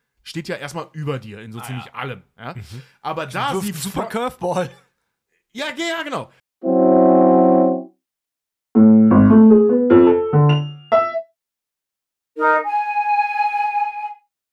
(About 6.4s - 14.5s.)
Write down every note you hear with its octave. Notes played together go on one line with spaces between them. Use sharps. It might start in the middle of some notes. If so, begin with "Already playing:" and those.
F#3 C4 C#4 E4 F#4
A2
G#1
A3
G#4
B3
F2
A4
D3
F7
E5
D#4 A#4
G#5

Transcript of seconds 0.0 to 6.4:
steht ja erstmal über dir in so ziemlich allem. Ja? Aber da sie Super Curveball. Ja, ja, genau.